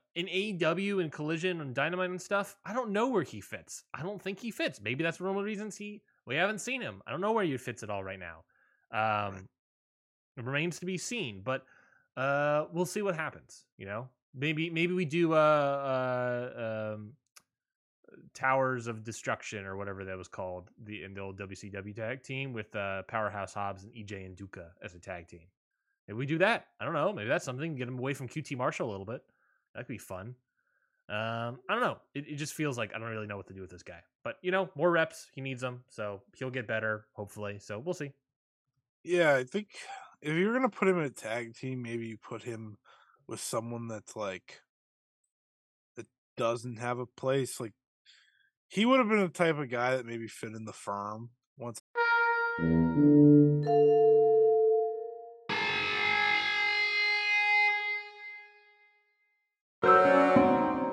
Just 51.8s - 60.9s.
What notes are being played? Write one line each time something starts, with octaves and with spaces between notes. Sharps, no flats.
A#4
E2
D3
A4 A#4 F5
G#4 A5
F#3 A#4 C5 E6
C#4 D5
C4 D#4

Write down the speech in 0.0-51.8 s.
in AEW and Collision and Dynamite and stuff, I don't know where he fits. I don't think he fits. Maybe that's one of the reasons he we haven't seen him. I don't know where he fits at all right now. Um, it remains to be seen, but uh, we'll see what happens. You know, maybe maybe we do uh, uh um Towers of Destruction or whatever that was called, the in the old WCW tag team with uh, Powerhouse Hobbs and EJ Nduka as a tag team. Maybe we do that. I don't know. Maybe that's something. Get him away from QT Marshall a little bit. That could be fun. Um, I don't know. It, it just feels like I don't really know what to do with this guy. But you know, more reps. He needs them, so he'll get better, hopefully. So we'll see. Yeah, I think if you're gonna put him in a tag team, maybe you put him with someone that's like that doesn't have a place. Like he would have been the type of guy that maybe fit in the firm once